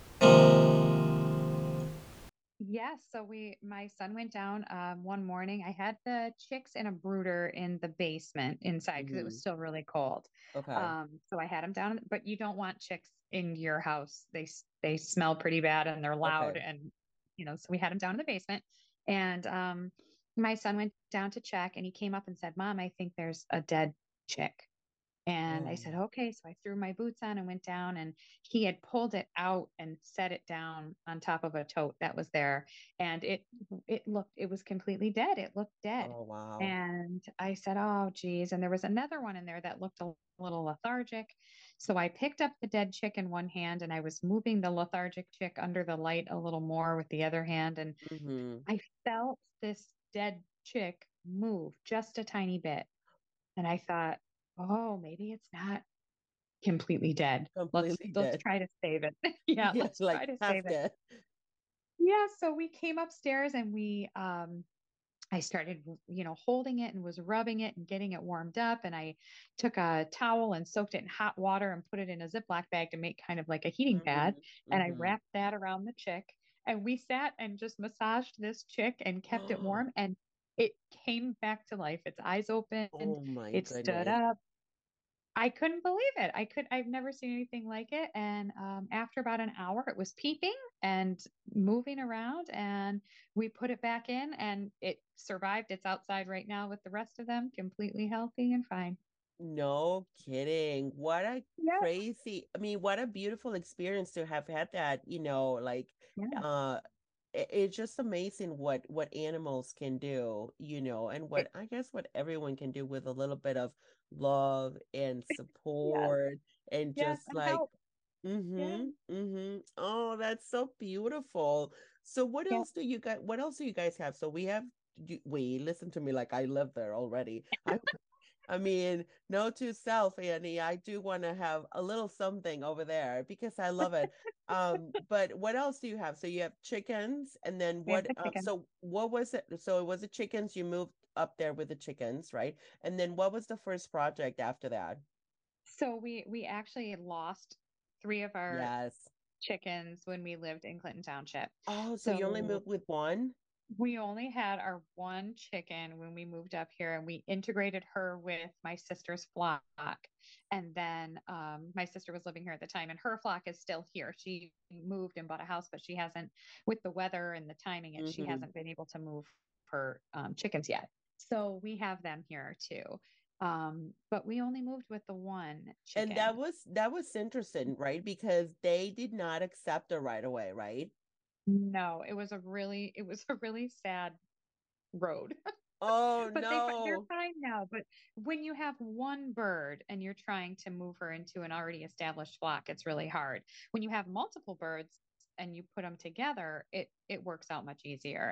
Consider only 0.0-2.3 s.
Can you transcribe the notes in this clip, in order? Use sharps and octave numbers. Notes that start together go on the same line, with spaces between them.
C3 D#3 F3 G#3 A#3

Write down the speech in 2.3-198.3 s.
yes so we my son went down um one morning i had the chicks in a brooder in the basement inside because mm-hmm. it was mm-hmm. still really cold okay um so i had them down but you don't want chicks in your house they they smell pretty bad and they're loud okay. and you know so we had them down in the basement and um my son went down to check and he came up and said, Mom, I think there's a dead chick. And oh. I said, okay. So I threw my boots on and went down, and he had pulled it out and set it down on top of a tote that was there. And it it looked it was completely dead. It looked dead. Oh wow. And I said, oh geez. And there was another one in there that looked a little lethargic. So I picked up the dead chick in one hand and I was moving the lethargic chick under the light a little more with the other hand. And mm-hmm. I felt this dead chick move just a tiny bit. And I thought, oh, maybe it's not completely dead. Completely let's dead. let's try to save it. yeah, let's like try to save dead. it. Yeah, so we came upstairs and we um I started, you know, holding it and was rubbing it and getting it warmed up. And I took a towel and soaked it in hot water and put it in a Ziploc bag to make kind of like a heating mm-hmm, pad. Mm-hmm. And I mm-hmm. wrapped that around the chick. And we sat and just massaged this chick and kept it warm. And it came back to life. Its eyes opened. Oh my it goodness. stood up. I couldn't believe it. I could I've never seen anything like it. And um, after about an hour, it was peeping and moving around, and we put it back in, and it survived. It's outside right now with the rest of them, completely healthy and fine. No kidding. What a yeah. crazy, I mean, what a beautiful experience to have had that, you know, like yeah. uh it's just amazing what what animals can do you know and what i guess what everyone can do with a little bit of love and support yeah. and just yeah, like mm-hmm mm-hmm oh that's so beautiful so what else do you guys what else do you guys have so we have we listen to me like i live there already I, I mean, no to self, Annie. I do want to have a little something over there because I love it. um, but what else do you have? So you have chickens, and then what? Uh, so what was it? So it was the chickens. You moved up there with the chickens, right? And then what was the first project after that? So we we actually lost three of our yes chickens when we lived in Clinton Township. Oh, so, so you only moved with one? We only had our one chicken when we moved up here and we integrated her with my sister's flock. And then um, my sister was living here at the time and her flock is still here. She moved and bought a house but she hasn't with the weather and the timing and mm-hmm. she hasn't been able to move her um, chickens yet. So we have them here too. Um but we only moved with the one chicken. and that was that was interesting right? Because they did not accept her right away right no, it was a really it was a really sad road. Oh but no. They, they're fine now. But when you have one bird and you're trying to move her into an already established flock, it's really hard. When you have multiple birds and you put them together, it it works out much easier.